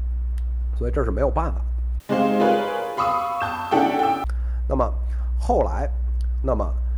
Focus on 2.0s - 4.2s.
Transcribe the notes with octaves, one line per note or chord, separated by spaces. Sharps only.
G#3 C4 D#4 G4 C5 F5
F4 G#4 A#4 B4 C#5
F5 B5 C#6 D#6 E6
A5 G6 E7
C#4 D4 E4 A4 F#5 G5
G5 E6